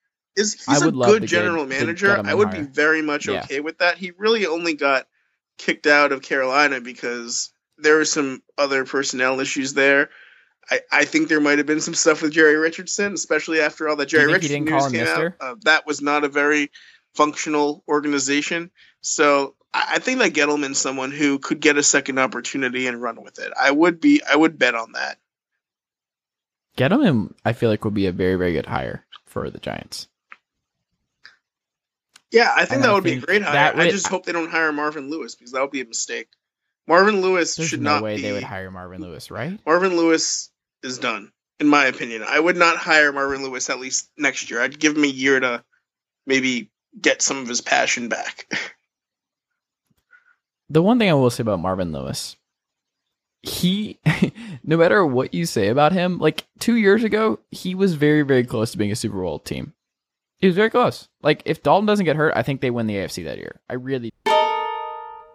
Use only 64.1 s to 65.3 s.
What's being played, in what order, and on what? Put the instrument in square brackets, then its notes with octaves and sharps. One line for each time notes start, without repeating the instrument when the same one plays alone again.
[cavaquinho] A4 A#4 D#5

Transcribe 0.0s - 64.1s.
is he's a good general manager. I would hire. be very much Yeah. okay with that. He really only got kicked out of Carolina because there were some other personnel issues there. I, I think there might have been some stuff with Jerry Richardson, especially after all that Jerry Richardson news came mister? out. Uh, that was not a very functional organization. So I, I think that Gettleman's someone who could get a second opportunity and run with it. I would be I would bet on that. Gettleman, I feel like would be a very very good hire for the Giants. Yeah, I think And that I would be a great hire. that I just hope they don't hire Marvin Lewis because that would be a mistake. Marvin Lewis There's should no not way be. they would hire Marvin Lewis, right? Marvin Lewis is done, in my opinion. I would not hire Marvin Lewis at least next year. I'd give him a year to maybe get some of his passion back. the one thing I will say about Marvin Lewis, he, no matter what you say about him, like two years ago, he was very, very close to being a Super Bowl team. He was very close. Like if Dalton doesn't get hurt, I think they win the AFC that year. I really.